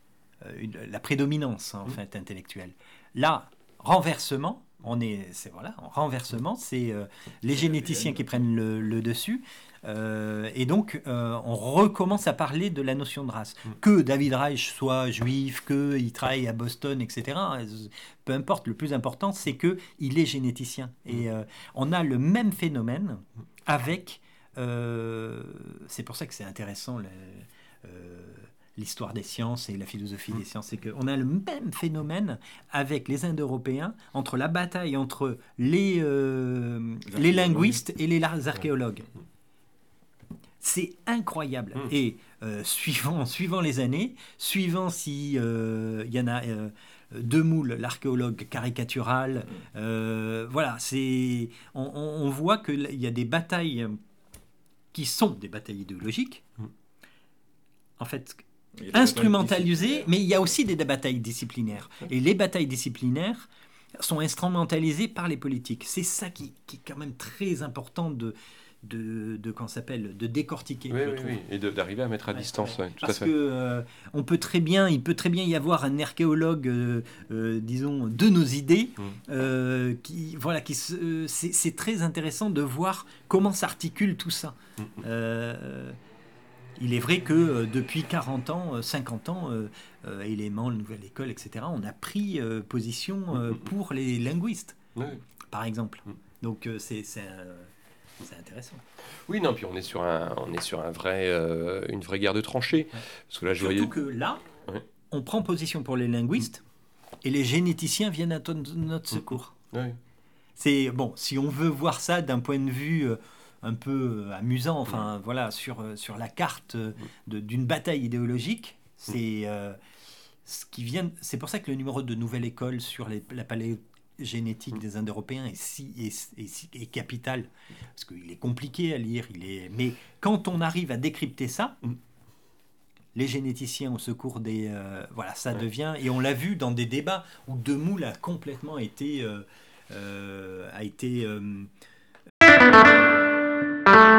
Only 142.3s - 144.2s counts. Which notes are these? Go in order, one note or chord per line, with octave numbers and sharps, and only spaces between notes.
E4
D4
B3
A3
D4
G3
A3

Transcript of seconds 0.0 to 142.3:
la prédominance en mm. fait intellectuelle. Là, renversement, on est, c'est voilà, en renversement, c'est euh, les généticiens qui prennent le, dessus. Euh, et donc, euh, on recommence à parler de la notion de race. Mm. Que David Reich soit juif, qu'il travaille à Boston, etc. Peu importe, le plus important, c'est que il est généticien. Et mm. on a le même phénomène avec. c'est pour ça que c'est intéressant l'histoire des sciences et la philosophie des sciences, c'est qu'on a le même phénomène avec les Indo-Européens, entre la bataille entre les, euh, les linguistes et les archéologues. C'est incroyable. Hum. Et euh, suivant, suivant les années, suivant si euh, il y en a deux moules, l'archéologue caricatural, voilà, c'est on, on, voit qu'il y a des batailles qui sont des batailles idéologiques. En fait, instrumentalisées, mais il y a aussi des, batailles disciplinaires. Et les batailles disciplinaires sont instrumentalisées par les politiques. C'est ça qui, qui, est quand même très important de, de, de s'appelle de décortiquer oui, oui, oui. et d'arriver à mettre à distance tout parce à fait. que euh, on peut très bien il peut très bien y avoir un archéologue euh, euh, disons de nos idées mmh. qui voilà qui c'est très intéressant de voir comment s'articule tout ça mmh. Il est vrai que depuis 40 ans, 50 ans, éléments, la nouvelle école, etc., on a pris position pour les linguistes, par exemple. Donc c'est c'est intéressant. Oui, non, puis on est sur un, on est sur un vrai, une vraie guerre de tranchées. Parce que là, je Surtout que là, on prend position pour les linguistes et les généticiens viennent à notre secours. C'est bon, si on veut voir ça d'un point de vue euh, un peu euh, amusant, enfin voilà, sur, euh, sur la carte d'une bataille idéologique, c'est ce qui vient. C'est pour ça que le numéro de Nouvelle École sur les, la paléogénétique des Indo-Européens est si est, est, capital. Parce qu'il est compliqué à lire. Il est, mais quand on arrive à décrypter ça, les généticiens au secours des... Euh, voilà, ça devient... Et on l'a vu dans des débats où Demoule a complètement été... Euh, euh, a été...